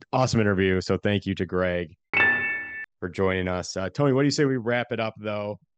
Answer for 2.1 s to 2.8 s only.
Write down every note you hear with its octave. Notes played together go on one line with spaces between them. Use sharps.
A6 C#7 E7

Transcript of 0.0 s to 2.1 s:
Awesome interview. So thank you to Greg